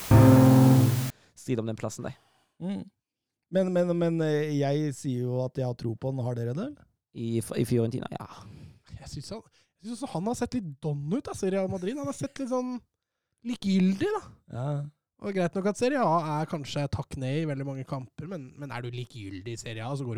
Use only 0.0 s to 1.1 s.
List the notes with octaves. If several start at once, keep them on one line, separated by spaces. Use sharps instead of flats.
A2 C3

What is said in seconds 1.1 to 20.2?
stride om den plassen der. Mm. Men, men, men eh, jeg sier jo at jeg har tro på han. Har dere det? I, I Fiorentina, ja. Jeg syns han, han har sett litt don ut, altså, i Real Madrid. Han har sett litt sånn likegyldig, da. Ja. Og Greit nok at Serie A er kanskje takk ned i veldig mange kamper, men, men er du likegyldig i Serie A, så går